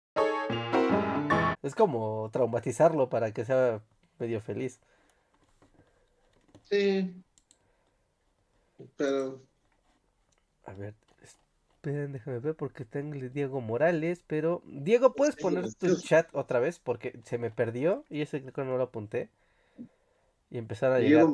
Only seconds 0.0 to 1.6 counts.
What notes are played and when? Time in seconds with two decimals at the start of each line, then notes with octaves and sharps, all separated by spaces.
0.16 D#4 G#4 A4 C#5
0.50 A#2 F7
0.72 C4 E4 F#4 A#4 C5
0.89 F#2 A2 G3 G#3
1.15 D3
1.30 F1 A#1 E3 G#3 C#6 A6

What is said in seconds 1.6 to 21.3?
Es como traumatizarlo para que sea medio feliz. Sí. Pero. A ver, esperen, déjame ver porque tengo el Diego Morales, pero... Diego, ¿puedes poner tu chat otra vez? Porque se me perdió y ese creo que no lo apunté. Y empezar a Diego llegar...